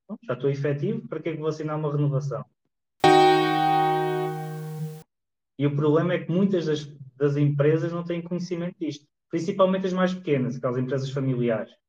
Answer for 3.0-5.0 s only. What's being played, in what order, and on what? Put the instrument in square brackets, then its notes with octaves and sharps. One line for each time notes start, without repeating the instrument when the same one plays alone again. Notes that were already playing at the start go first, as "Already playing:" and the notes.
[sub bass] D#3 [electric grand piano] D#4 F#4 G5